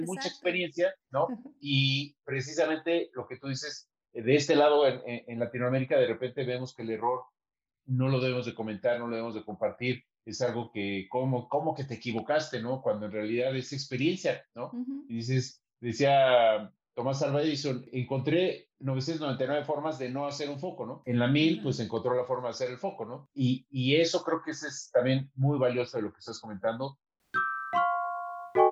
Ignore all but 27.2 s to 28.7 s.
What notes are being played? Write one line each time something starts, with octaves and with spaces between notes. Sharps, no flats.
D6 E6 G6
F5 C6 C#6 F6
F#4 A4 D#5 G5 G#5 C#6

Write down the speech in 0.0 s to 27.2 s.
mucha experiencia, ¿no? Y precisamente lo que tú dices, de este lado en, en, Latinoamérica, de repente vemos que el error no lo debemos de comentar, no lo debemos de compartir, es algo que, como, como que te equivocaste, ¿no? Cuando en realidad es experiencia, ¿no? Y dices, decía Tomás Alva Edison, encontré 999 formas de no hacer un foco, ¿no? En la mil, pues encontró la forma de hacer el foco, ¿no? Y, y eso creo que es también muy valioso de lo que estás comentando,